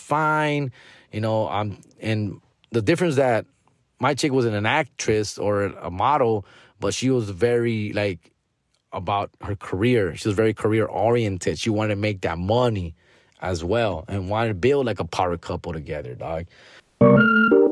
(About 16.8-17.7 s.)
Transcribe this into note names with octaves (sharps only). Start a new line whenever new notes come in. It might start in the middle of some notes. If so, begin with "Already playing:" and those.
C3 G3 B3 A#4 D5 C#6
A3 F6
D4 G4 A#4